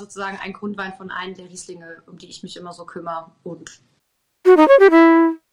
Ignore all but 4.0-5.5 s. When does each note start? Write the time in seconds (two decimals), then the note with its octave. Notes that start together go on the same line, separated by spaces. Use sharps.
4.46 F#4
4.57 D#4
4.68 C#5
4.79 G4
4.91 E4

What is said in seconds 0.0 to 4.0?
sozusagen ein Grundwein von einem der Rieslinge, um die ich mich immer so kümmere. Und